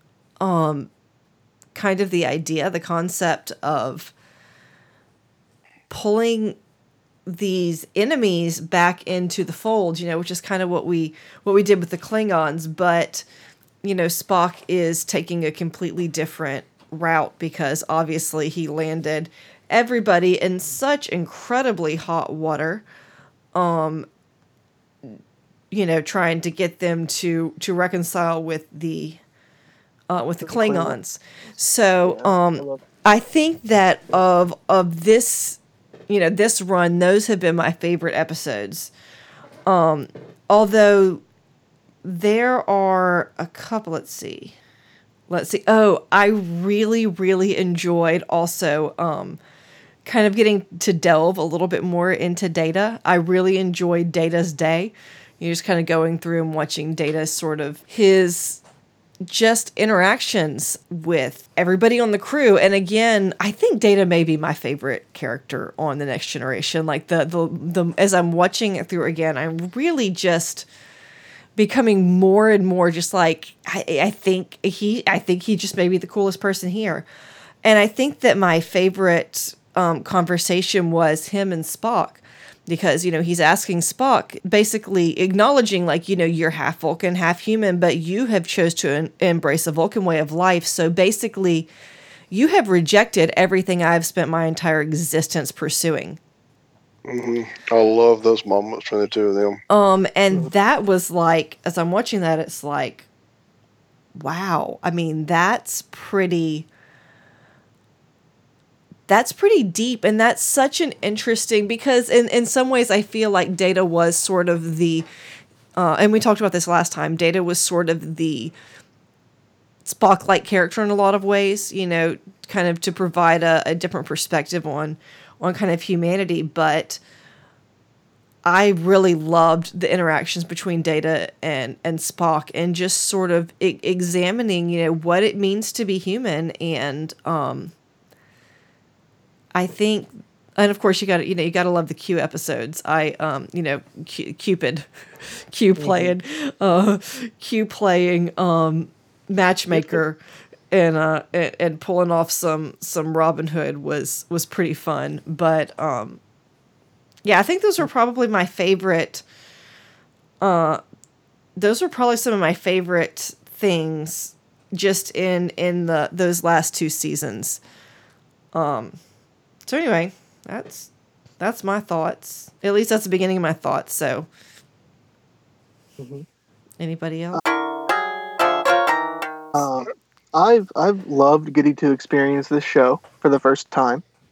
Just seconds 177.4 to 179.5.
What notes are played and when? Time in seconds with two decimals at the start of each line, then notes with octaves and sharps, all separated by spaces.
177.46 D3 E4 A#4 C#6
177.89 F#3 G3 G#4
178.39 D3 F3 G#4 E5
178.65 F4 A#4 C5 C#5
178.87 D#3 E3 A#5
179.22 D#3